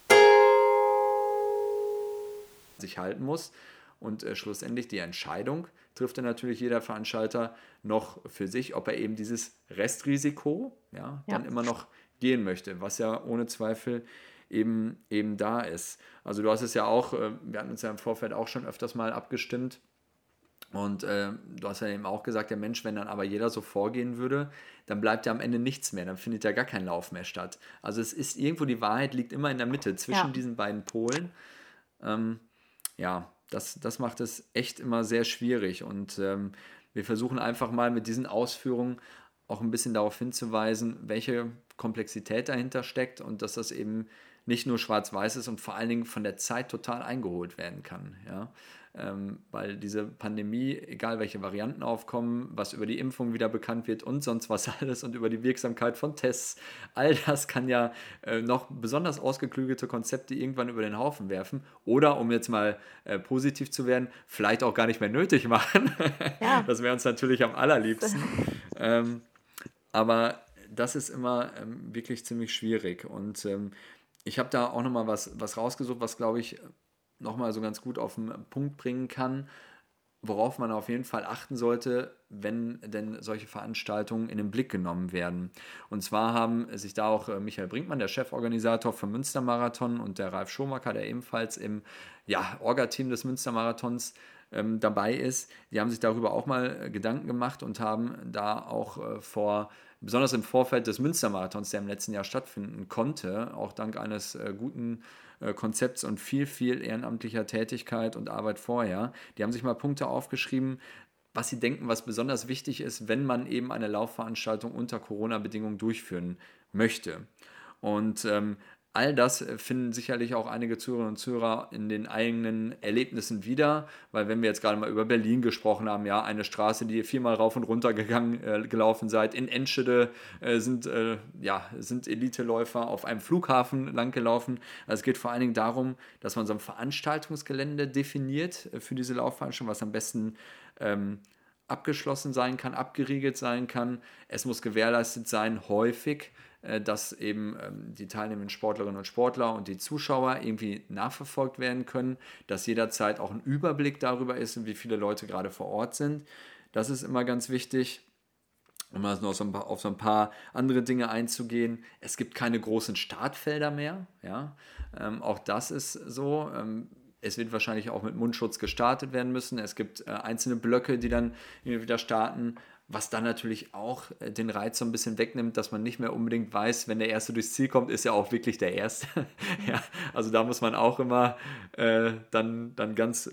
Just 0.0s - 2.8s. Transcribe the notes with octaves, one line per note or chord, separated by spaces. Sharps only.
G#4 A#4 C5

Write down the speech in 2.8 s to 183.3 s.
sich halten muss. Und äh, schlussendlich die Entscheidung trifft dann natürlich jeder Veranstalter noch für sich, ob er eben dieses Restrisiko ja, ja. dann immer noch gehen möchte, was ja ohne Zweifel eben, eben da ist. Also du hast es ja auch, äh, wir hatten uns ja im Vorfeld auch schon öfters mal abgestimmt, und äh, du hast ja eben auch gesagt, der Mensch, wenn dann aber jeder so vorgehen würde, dann bleibt ja am Ende nichts mehr, dann findet ja gar kein Lauf mehr statt. Also es ist irgendwo, die Wahrheit liegt immer in der Mitte zwischen ja. diesen beiden Polen. Ähm, ja, das, das macht es echt immer sehr schwierig. Und ähm, wir versuchen einfach mal mit diesen Ausführungen auch ein bisschen darauf hinzuweisen, welche Komplexität dahinter steckt und dass das eben nicht nur schwarz-weiß ist und vor allen Dingen von der Zeit total eingeholt werden kann. Ja? Ähm, weil diese Pandemie, egal welche Varianten aufkommen, was über die Impfung wieder bekannt wird und sonst was alles und über die Wirksamkeit von Tests, all das kann ja äh, noch besonders ausgeklügelte Konzepte irgendwann über den Haufen werfen oder, um jetzt mal äh, positiv zu werden, vielleicht auch gar nicht mehr nötig machen. Ja. Das wäre uns natürlich am allerliebsten. ähm, aber das ist immer ähm, wirklich ziemlich schwierig und ähm, ich habe da auch nochmal was, was rausgesucht, was glaube ich nochmal so ganz gut auf den Punkt bringen kann, worauf man auf jeden Fall achten sollte, wenn denn solche Veranstaltungen in den Blick genommen werden. Und zwar haben sich da auch äh, Michael Brinkmann, der Cheforganisator vom Münstermarathon, und der Ralf Schomacker, der ebenfalls im ja, Orga-Team des Münstermarathons ähm, dabei ist, die haben sich darüber auch mal äh, Gedanken gemacht und haben da auch äh, vor besonders im Vorfeld des Münstermarathons, der im letzten Jahr stattfinden konnte, auch dank eines äh, guten äh, Konzepts und viel, viel ehrenamtlicher Tätigkeit und Arbeit vorher. Die haben sich mal Punkte aufgeschrieben, was sie denken, was besonders wichtig ist, wenn man eben eine Laufveranstaltung unter Corona-Bedingungen durchführen möchte. Und ähm, All das äh, finden sicherlich auch einige Zuhörerinnen und Zuhörer in den eigenen Erlebnissen wieder, weil wenn wir jetzt gerade mal über Berlin gesprochen haben, ja, eine Straße, die ihr viermal rauf und runter gegangen, äh, gelaufen seid, in Enschede äh, sind, äh, ja, sind Eliteläufer auf einem Flughafen langgelaufen. Also es geht vor allen Dingen darum, dass man so ein Veranstaltungsgelände definiert äh, für diese Laufveranstaltung, was am besten ähm, abgeschlossen sein kann, abgeriegelt sein kann. Es muss gewährleistet sein, häufig dass eben ähm, die teilnehmenden Sportlerinnen und Sportler und die Zuschauer irgendwie nachverfolgt werden können, dass jederzeit auch ein Überblick darüber ist, wie viele Leute gerade vor Ort sind. Das ist immer ganz wichtig. Um mal noch so ein paar, auf so ein paar andere Dinge einzugehen. Es gibt keine großen Startfelder mehr. Ja? Ähm, auch das ist so. Ähm, es wird wahrscheinlich auch mit Mundschutz gestartet werden müssen. Es gibt äh, einzelne Blöcke, die dann wieder starten was dann natürlich auch äh, den Reiz so ein bisschen wegnimmt, dass man nicht mehr unbedingt weiß, wenn der Erste durchs Ziel kommt, ist ja auch wirklich der Erste. ja, also da muss man auch immer äh, dann, dann ganz